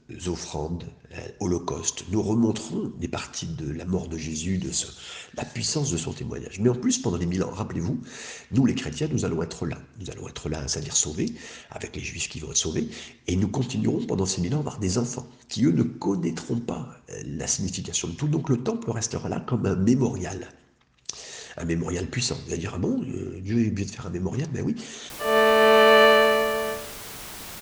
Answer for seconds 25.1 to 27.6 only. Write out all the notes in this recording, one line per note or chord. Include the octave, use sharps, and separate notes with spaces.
A3 D5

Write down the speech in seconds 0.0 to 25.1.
offrandes, euh, holocaustes, nous remonterons des parties de la mort de Jésus, de la puissance de son témoignage. Mais en plus, pendant les mille ans, rappelez-vous, nous les chrétiens, nous allons être là. Nous allons être là, c'est-à-dire sauvés, avec les juifs qui vont être sauvés, et nous continuerons pendant ces mille ans à avoir des enfants qui, eux, ne connaîtront pas euh, la signification de tout. Donc le temple restera là comme un mémorial un mémorial puissant. Vous allez dire, ah bon, euh, Dieu est obligé de faire un mémorial Ben oui.